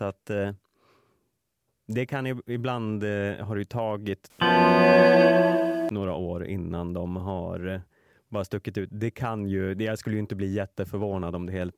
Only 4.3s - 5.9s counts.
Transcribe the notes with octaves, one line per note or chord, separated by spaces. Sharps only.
F#2 F3 B3
C#5
E4